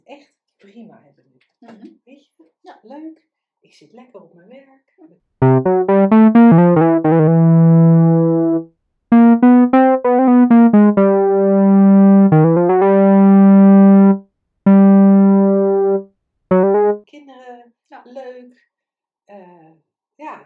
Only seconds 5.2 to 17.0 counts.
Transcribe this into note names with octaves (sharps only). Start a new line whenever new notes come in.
C3
F#3
G3
A3
A#3
E3
F3
D#3
E3
D#3
E3
D#3
E3
A#3
B3
C4
B3
C4
B3
A#3
G#3
G3
D#3
E3
F3
F#3
G3
G3
F#3
G3
G#3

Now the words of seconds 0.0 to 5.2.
echt prima hebben nu. Weet je, Ja. leuk. Ik zit lekker op mijn werk. Mijn